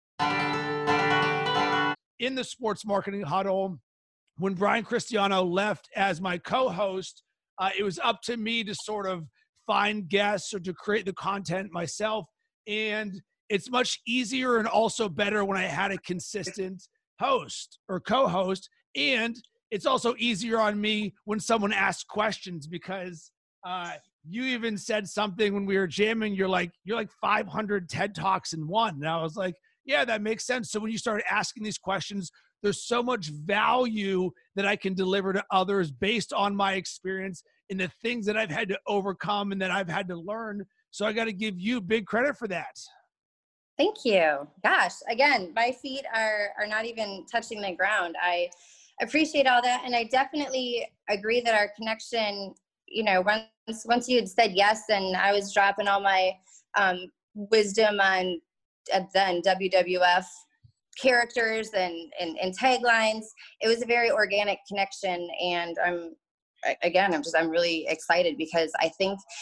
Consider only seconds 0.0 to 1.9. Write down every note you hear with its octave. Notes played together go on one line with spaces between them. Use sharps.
D3 G3 D4 A4
G4
A4
A4
D3 G3 D4 A4
G4
F#4
G4
B4
D3 G3 D4 A4
F#4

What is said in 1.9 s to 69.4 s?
in the sports marketing huddle when Brian Cristiano left as my co host uh, it was up to me to sort of find guests or to create the content myself. And it's much easier and also better when I had a consistent host or co host. And it's also easier on me when someone asks questions because uh, you even said something when we were jamming. You're like, you're like 500 TED Talks in one. And I was like, yeah, that makes sense. So when you start asking these questions, there's so much value that I can deliver to others based on my experience and the things that I've had to overcome and that I've had to learn. So I got to give you big credit for that. Thank you. Gosh, again, my feet are are not even touching the ground. I appreciate all that and I definitely agree that our connection, you know, once once you had said yes and I was dropping all my um, wisdom on then WWF characters and, and, and taglines. It was a very organic connection, and I'm again i'm just i'm really excited because i think